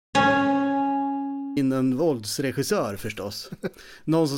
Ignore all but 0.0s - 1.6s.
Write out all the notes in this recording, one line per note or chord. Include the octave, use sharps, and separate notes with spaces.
C#4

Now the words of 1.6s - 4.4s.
in en våldsregissör förstås. Någon som